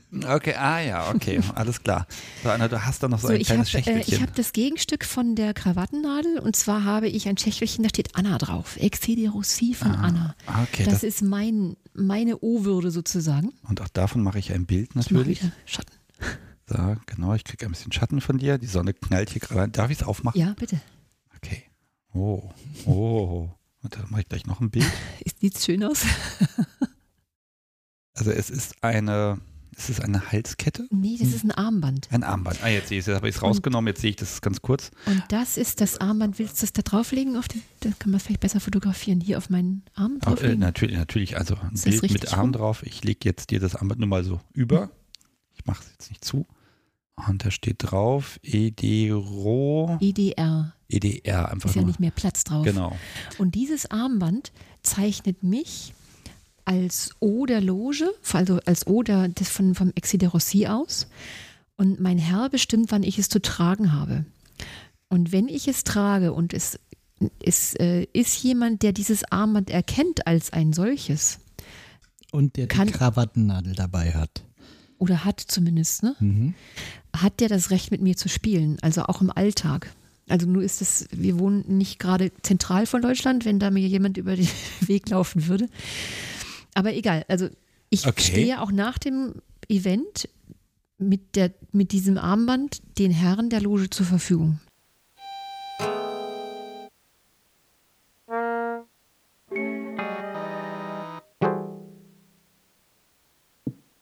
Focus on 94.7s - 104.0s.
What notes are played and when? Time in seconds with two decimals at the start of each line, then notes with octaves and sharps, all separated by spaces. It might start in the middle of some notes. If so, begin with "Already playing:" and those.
95.19 G5
95.79 G#3 A3 B3
98.31 A#3
99.51 A3 C#4 G4 C#7
99.99 F#3 G3 G#4 D#5
100.34 E3 D#4
101.41 E3 G3 F#4 G#4 A4 C5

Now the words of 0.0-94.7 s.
Okay, ah ja, okay, alles klar. So, Anna, du hast da noch so, So, ein ich habe kleines äh, ich Schächtelchen. hab das Gegenstück von der Krawattennadel und zwar habe ich ein Schächtelchen, da steht Anna drauf. Exe de Rossi von Anna. Ah, okay, das, das- ist mein, meine O-Würde sozusagen. Und auch davon mache ich ein Bild natürlich. wieder Schatten. So, genau, ich kriege ein bisschen Schatten von dir. Die Sonne knallt hier gerade. rein. Darf ich es aufmachen? Ja, bitte. Okay. Oh, oh. Und dann mache ich gleich noch ein Bild. Sieht schön aus? Also es ist eine, es ist eine Halskette, Nee, das ist ein Armband. ein Armband. Ah, jetzt sehe ich es, jetzt habe ich es rausgenommen, jetzt sehe ich das ganz kurz. Und das ist das Armband. Willst du das da drauflegen? Auf den, dann kann man es vielleicht besser fotografieren. Hier auf meinen Arm Aber, äh, drauflegen. natürlich, natürlich, also ein Ist Bild mit Arm rum? drauf. Ich lege jetzt dir das Armband nur mal so über. Ich mache es jetzt nicht zu. Und da steht drauf EDRO, EDR. EDR einfach Ist ja nur. nicht mehr Platz drauf. Genau. Und dieses Armband zeichnet mich als O der Loge, also als O der, des von, vom Exi de Rossi aus. Und mein Herr bestimmt, wann ich es zu tragen habe. Und wenn ich es trage und es, es äh, ist jemand, der dieses Armband erkennt als ein solches. Und der die Krawattennadel dabei hat. Oder hat zumindest, ne? Mhm. Hat der das Recht, mit mir zu spielen, also auch im Alltag. Also nur ist es, wir wohnen nicht gerade zentral von Deutschland, wenn da mir jemand über den Weg laufen würde. Aber egal, also ich okay. stehe auch nach dem Event mit, der, mit diesem Armband den Herren der Loge zur Verfügung.